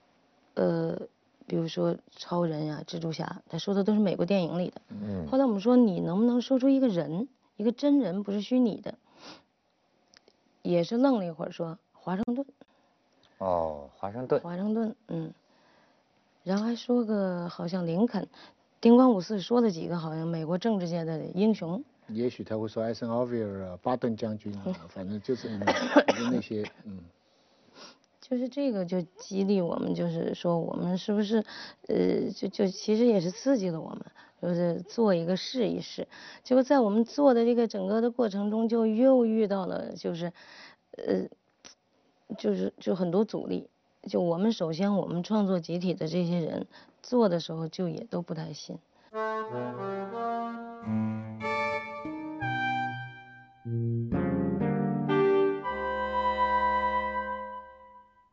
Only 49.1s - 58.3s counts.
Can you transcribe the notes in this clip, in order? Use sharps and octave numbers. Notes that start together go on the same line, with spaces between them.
A3
B2
G3
A#3
A2
A4 D5
D#4
B2 G5
A#2
F2 C#3 F3 G3
D3 A#3
D4 G4
C#2 C5 B5